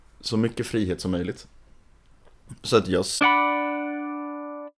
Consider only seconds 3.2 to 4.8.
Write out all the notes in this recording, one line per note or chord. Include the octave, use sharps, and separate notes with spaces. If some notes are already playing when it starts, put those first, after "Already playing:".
D4 D5 F#5 B5